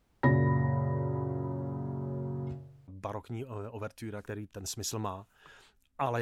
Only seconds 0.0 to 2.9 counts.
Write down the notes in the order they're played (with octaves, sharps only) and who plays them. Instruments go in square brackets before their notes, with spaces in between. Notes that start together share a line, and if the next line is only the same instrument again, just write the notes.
[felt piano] F#2 A#2 C#3 B5 A#6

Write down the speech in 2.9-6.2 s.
barokní overtura, který ten smysl má. Ale